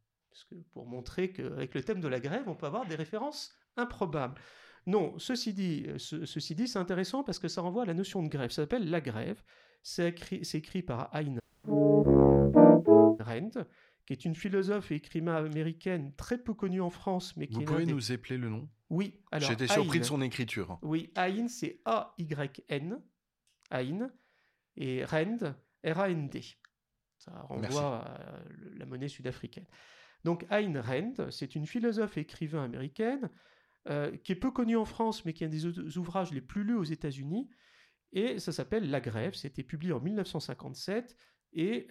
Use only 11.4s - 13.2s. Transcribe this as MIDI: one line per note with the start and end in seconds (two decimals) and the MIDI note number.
11.67 12.01 50
11.67 12.01 56
12.03 12.46 37
12.55 12.75 52
12.55 12.75 54
12.55 12.75 58
12.55 12.75 62
12.55 12.75 63
12.87 13.07 45
12.87 13.07 64
12.87 13.07 68